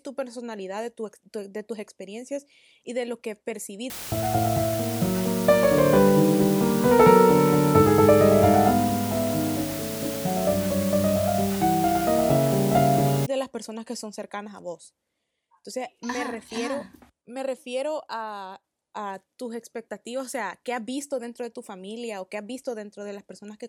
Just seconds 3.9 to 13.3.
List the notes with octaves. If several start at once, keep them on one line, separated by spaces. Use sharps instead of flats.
A2 E5
F#5
A2 F5
E5
A2 E5
A#3
F#3
A#3
A#3 D5
C#5
D3
C5
G3 B4
D#3
G3
A#3
B3 B4
A#4
A4
F#3 A#4
D3
D3
G#2 A4
G#4
G#2 A4
D5
G3 D#5
E5
G#2 F5
F#5
B3 F5
B3
B3 E5
D#3
C#4
A3
C#4
F#3 F#5
E5
G2 D5
G2 C#5
G2 D5
D#5
G2 E5
F5
G3
E3 F#5
E3 F5
F5
A#3 D#5
E5
C#3 E5
G3
E5
C#3 F5
C#3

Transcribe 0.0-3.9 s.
tu personalidad de, tu, de tus experiencias y de lo que percibí